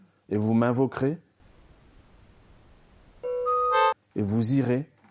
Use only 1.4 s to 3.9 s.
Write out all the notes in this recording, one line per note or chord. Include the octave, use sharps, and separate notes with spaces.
B4 C#5
D#6
A4 C5